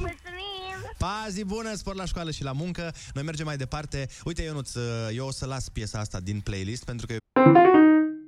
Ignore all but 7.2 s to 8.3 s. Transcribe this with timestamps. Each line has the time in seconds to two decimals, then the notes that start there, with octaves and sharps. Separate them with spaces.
7.36 C4
7.46 E3
7.55 F4
7.65 F#4
7.74 D#4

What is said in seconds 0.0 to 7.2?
Mulțumim! Pa, zi bună, spor la școală și la muncă. Noi mergem mai departe. Uite, Ionuț, uh, eu o să las piesa asta din playlist pentru că e o